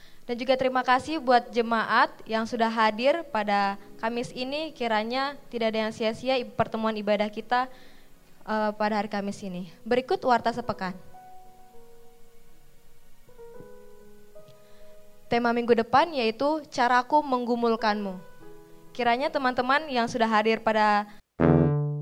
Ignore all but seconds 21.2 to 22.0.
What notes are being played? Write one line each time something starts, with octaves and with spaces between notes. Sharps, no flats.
E2 D3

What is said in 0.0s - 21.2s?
Dan juga terima kasih buat jemaat yang sudah hadir pada Kamis ini. Kiranya tidak ada yang sia-sia pertemuan ibadah kita uh, pada hari Kamis ini. Berikut warta sepekan. Tema minggu depan yaitu caraku menggumulkanmu. Kiranya teman-teman yang sudah hadir pada